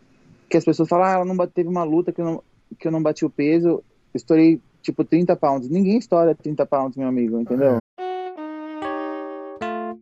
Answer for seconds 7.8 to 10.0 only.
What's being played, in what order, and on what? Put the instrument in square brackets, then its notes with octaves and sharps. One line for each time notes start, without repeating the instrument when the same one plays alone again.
[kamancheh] F#4
D#4
[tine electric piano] G4 C#5
A3 F4